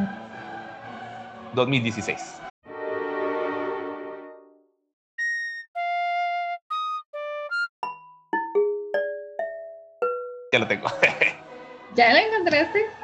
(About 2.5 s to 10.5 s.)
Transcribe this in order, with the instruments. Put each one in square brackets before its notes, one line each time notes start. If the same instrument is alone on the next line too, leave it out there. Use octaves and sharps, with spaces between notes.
[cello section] D4 F#4 G4 A4 A#4 D#5
[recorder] A#6
F5
D#6
D5
F6
[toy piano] B5
E4
G#4
D5
E5
B4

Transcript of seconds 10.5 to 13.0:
ya lo tengo. ¿Ya lo encontraste?